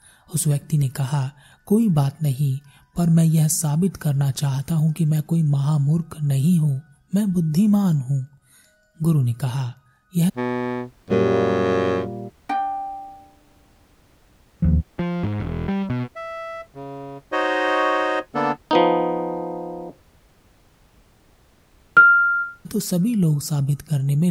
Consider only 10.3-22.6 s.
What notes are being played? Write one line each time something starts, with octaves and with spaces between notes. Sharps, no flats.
B2
F#2 A#2 G3 A#3
D4 G5
D1 D#2 F3
F3
G#2
E1
G3
B2
E5
C#3
D#4 F#4 C5 C#5 D#5
D3 A#3 B3 D4 A4
F3 B3 D#4
F6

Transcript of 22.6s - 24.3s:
तो सभी लोग साबित करने में